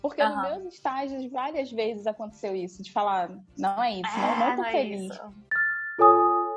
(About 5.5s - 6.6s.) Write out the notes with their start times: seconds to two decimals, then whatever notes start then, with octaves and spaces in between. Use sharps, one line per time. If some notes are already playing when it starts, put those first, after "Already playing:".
5.51 F6 A6
5.98 F4 A4 C#5 G#5 D#6